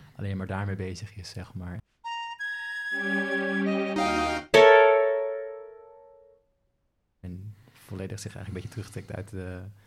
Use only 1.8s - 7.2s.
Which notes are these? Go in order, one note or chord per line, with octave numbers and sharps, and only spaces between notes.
A#5
A#5 G#6
G3 C#4 G4
D#5
D#2 D#4 F#4 F5 G5 D#6
A4 A#4 C#5 E5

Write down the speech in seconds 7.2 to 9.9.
En volledig zich eigenlijk een beetje terugtrekt uit de,